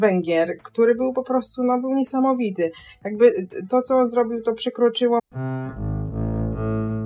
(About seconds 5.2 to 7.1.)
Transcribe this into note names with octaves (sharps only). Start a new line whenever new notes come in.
C3
G#1
A1
A2